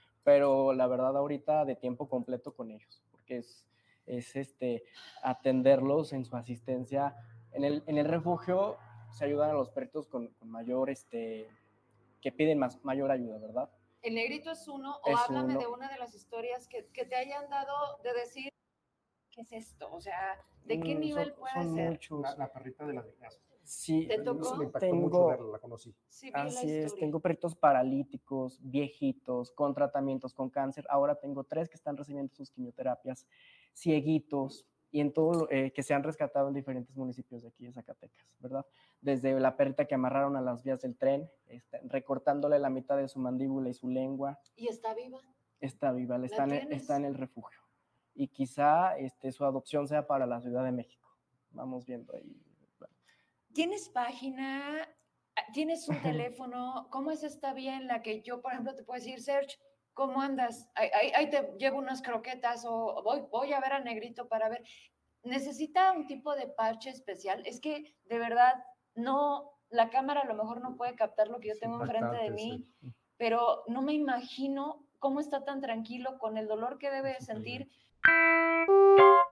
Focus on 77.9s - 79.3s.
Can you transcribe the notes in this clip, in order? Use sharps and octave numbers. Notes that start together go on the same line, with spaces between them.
E4 G6
G4
C#5 F5 C6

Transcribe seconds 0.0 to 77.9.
pero la verdad ahorita de tiempo completo con ellos, porque es, es este, atenderlos en su asistencia. En el, en el refugio se ayudan a los perritos con, con mayor, este, que piden más, mayor ayuda, ¿verdad? El negrito es uno, o háblame de una de las historias que, que, te hayan dado de decir, ¿qué es esto? O sea, ¿de qué mm, nivel puede ser? La, perrita de la casa. Sí, ¿Te tocó? Me tengo, la conocí. así es, tengo perritos paralíticos, viejitos, con tratamientos con cáncer. Ahora tengo tres que están recibiendo sus quimioterapias, cieguitos, y en todo eh, que se han rescatado en diferentes municipios de aquí de Zacatecas, ¿verdad? Desde la perrita que amarraron a las vías del tren, este, recortándole la mitad de su mandíbula y su lengua. ¿Y está viva? Está viva, está, en, está en el refugio. Y quizá este, su adopción sea para la Ciudad de México. Vamos viendo ahí ¿Tienes página? ¿Tienes un teléfono? ¿Cómo es esta vía en la que yo, por ejemplo, te puedo decir, Serge, ¿cómo andas? Ahí, te llevo unas croquetas o voy, voy a ver a Negrito para ver. ¿Necesita un tipo de parche especial? Es que de verdad no, la cámara a lo mejor no puede captar lo que yo tengo enfrente de mí, pero no me imagino cómo está tan tranquilo con el dolor que debe sentir,